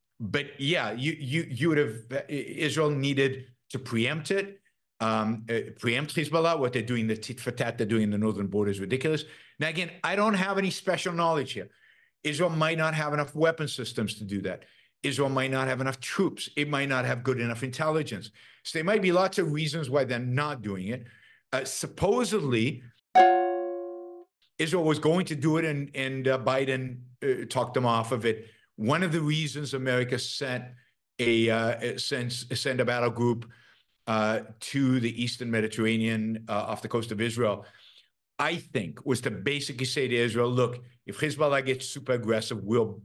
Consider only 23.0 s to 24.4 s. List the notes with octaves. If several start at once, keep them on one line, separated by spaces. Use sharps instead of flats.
F4 C#5 F#5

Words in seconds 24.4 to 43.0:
Israel was going to do it, and, and uh, Biden uh, talked them off of it. One of the reasons America sent a uh, sent, sent a battle group uh, to the Eastern Mediterranean uh, off the coast of Israel, I think, was to basically say to Israel, "Look, if Hezbollah gets super aggressive, we'll